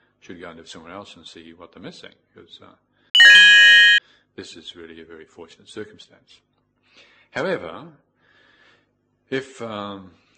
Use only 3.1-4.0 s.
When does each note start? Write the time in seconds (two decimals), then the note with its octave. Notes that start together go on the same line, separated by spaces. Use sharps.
3.15 F#7
3.20 A#6
3.25 G#6
3.30 D#7
3.35 G7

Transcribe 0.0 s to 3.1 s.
should go and live somewhere else and see what they're missing, because uh,